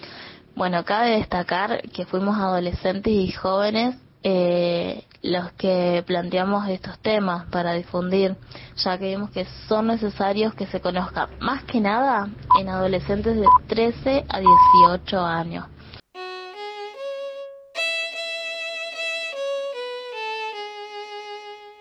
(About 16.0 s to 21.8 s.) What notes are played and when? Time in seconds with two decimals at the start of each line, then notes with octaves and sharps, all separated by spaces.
16.15 F#4
16.56 G#4
16.96 C#5
17.75 E5
18.15 E5
18.95 E5
19.35 C#5
19.75 B4
20.14 A4
20.55 G#4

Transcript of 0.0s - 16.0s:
Bueno, cabe destacar que fuimos adolescentes y jóvenes eh, los que planteamos estos temas para difundir, ya que vemos que son necesarios que se conozcan más que nada en adolescentes de 13 a 18 años,